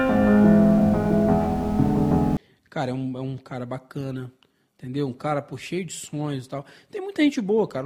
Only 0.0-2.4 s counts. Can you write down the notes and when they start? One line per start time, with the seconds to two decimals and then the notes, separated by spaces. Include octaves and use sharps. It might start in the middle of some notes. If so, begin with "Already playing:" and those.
Already playing: C4 F6 A6
0.09 G#2
0.27 G#3
0.44 E3
0.60 C4
0.78 G#2
0.94 G#3
1.10 E3
1.28 E2
1.44 E2
1.61 G#3
1.79 D3
1.95 E2
2.11 E2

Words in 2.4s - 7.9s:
Cara, é um, é um cara bacana, entendeu? Um cara, pô, cheio de sonhos e tal. Tem muita gente boa, cara.